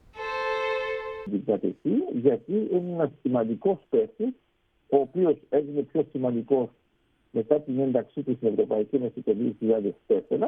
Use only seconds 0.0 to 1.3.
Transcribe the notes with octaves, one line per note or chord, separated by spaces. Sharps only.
A4 C5